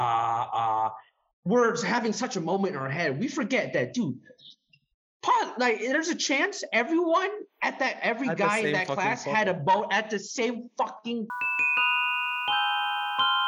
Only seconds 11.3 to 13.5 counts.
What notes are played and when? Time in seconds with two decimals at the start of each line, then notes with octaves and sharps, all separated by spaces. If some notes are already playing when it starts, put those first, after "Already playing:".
Already playing: B5 D6 F#6
11.41 E7
11.59 D#7
11.77 B5 D#6 F#6 F7
12.48 G#5 C6 E6 G6 G7
13.19 C6 F6 G7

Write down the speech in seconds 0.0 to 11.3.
Uh, uh, we're having such a moment in our head, we forget that, dude. Pot, like there's a chance everyone at that every At guy in that class had a boat at the same fucking